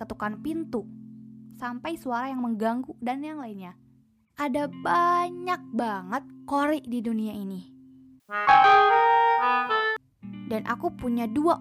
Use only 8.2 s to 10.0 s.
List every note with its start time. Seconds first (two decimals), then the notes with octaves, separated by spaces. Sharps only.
8.31 G#3
8.47 C4 G5 G#5 C#6
8.64 G#4 G5
8.90 A#4
9.40 B3
9.69 A4